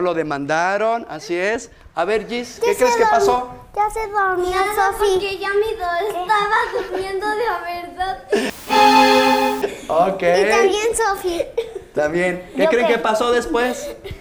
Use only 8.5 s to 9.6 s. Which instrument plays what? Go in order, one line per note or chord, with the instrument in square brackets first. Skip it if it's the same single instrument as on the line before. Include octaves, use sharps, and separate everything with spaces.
[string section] C4 G#4 G#5 A5